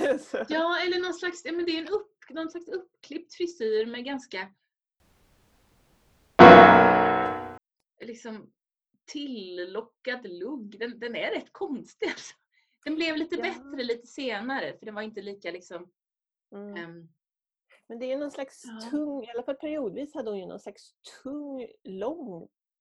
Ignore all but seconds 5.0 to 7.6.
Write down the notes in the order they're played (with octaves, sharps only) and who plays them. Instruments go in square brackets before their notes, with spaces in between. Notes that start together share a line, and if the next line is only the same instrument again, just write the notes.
[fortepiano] B1 F#2 F#3 A#3 B3 F#4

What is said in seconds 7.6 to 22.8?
liksom tillockad lugg. Den, den är rätt konstig. Alltså. Den blev lite Ja. bättre lite senare för den var inte lika liksom... Mm. ehm, Men det är någon slags Ja. tung, i alla fall periodvis hade hon ju någon slags tung, lång